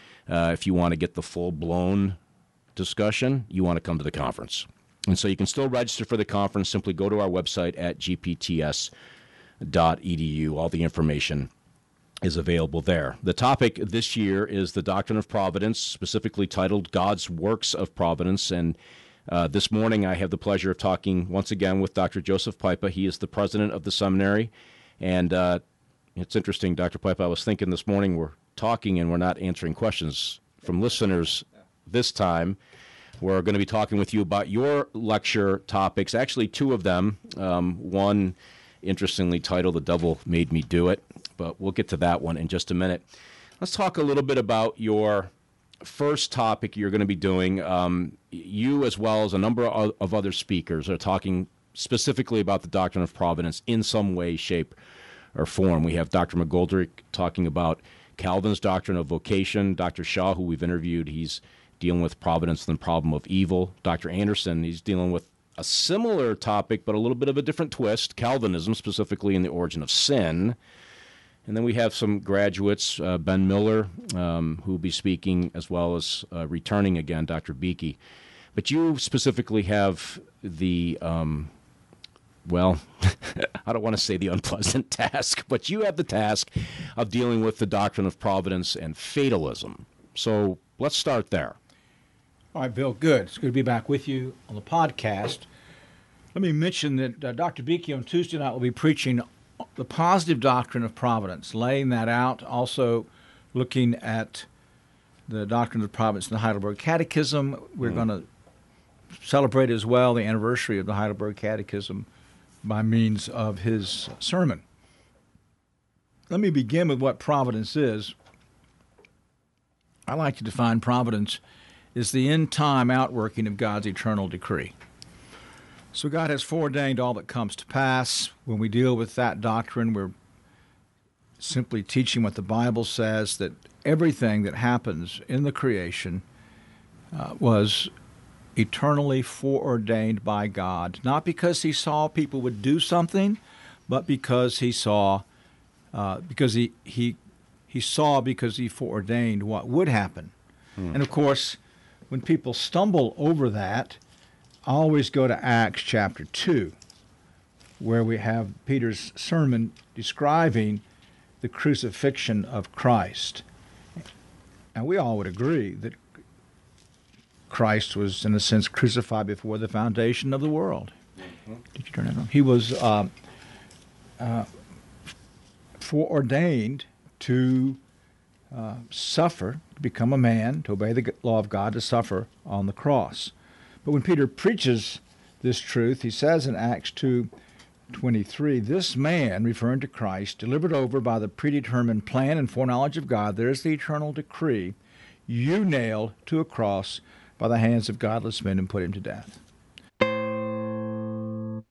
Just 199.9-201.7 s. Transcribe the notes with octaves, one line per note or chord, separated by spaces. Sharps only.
A2 C5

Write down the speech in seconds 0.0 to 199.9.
Uh, if you want to get the full blown discussion, you want to come to the conference. And so you can still register for the conference. Simply go to our website at gpts.edu. All the information is available there. The topic this year is the doctrine of providence, specifically titled God's Works of Providence. And uh, this morning I have the pleasure of talking once again with Dr. Joseph Pipa. He is the president of the seminary. And uh, it's interesting, Dr. Pipa, I was thinking this morning we're talking and we're not answering questions from listeners this time. We're going to be talking with you about your lecture topics, actually, two of them. Um, one, interestingly titled The Devil Made Me Do It but we'll get to that one in just a minute. Let's talk a little bit about your first topic you're going to be doing. Um, you, as well as a number of other speakers, are talking specifically about the doctrine of providence in some way, shape, or form. We have Dr. McGoldrick talking about Calvin's doctrine of vocation. Dr. Shaw, who we've interviewed, he's dealing with providence and the problem of evil. Dr. Anderson, he's dealing with a similar topic, but a little bit of a different twist Calvinism, specifically in the origin of sin. And then we have some graduates, uh, Ben Miller, um, who will be speaking, as well as uh, returning again, Dr. Beeke. But you specifically have the, um, well, I don't want to say the unpleasant task, but you have the task of dealing with the doctrine of providence and fatalism. So let's start there. All right, Bill, good. It's good to be back with you on the podcast. Let me mention that uh, Dr. Beeke on Tuesday night will be preaching the positive doctrine of providence, laying that out, also looking at the doctrine of providence in the Heidelberg Catechism. We're mm. going to celebrate as well the anniversary of the Heidelberg Catechism by means of his sermon. Let me begin with what providence is. I like to define providence as the end time outworking of God's eternal decree. So God has foreordained all that comes to pass. When we deal with that doctrine, we're simply teaching what the Bible says that everything that happens in the creation uh, was eternally foreordained by God, not because He saw people would do something, but because He saw, uh, because He He He saw because He foreordained what would happen. Hmm. And of course, when people stumble over that, always go to Acts chapter 2, where we have Peter's sermon describing the crucifixion of Christ. And we all would agree that Christ was, in a sense, crucified before the foundation of the world. Mm-hmm. Did you turn it on? He was uh, uh, foreordained to uh, suffer, to become a man, to obey the law of God, to suffer on the cross. But when Peter preaches this truth, he says in Acts 2 23, this man, referring to Christ, delivered over by the predetermined plan and foreknowledge of God, there is the eternal decree, you nailed to a cross by the hands of godless men and put him to death.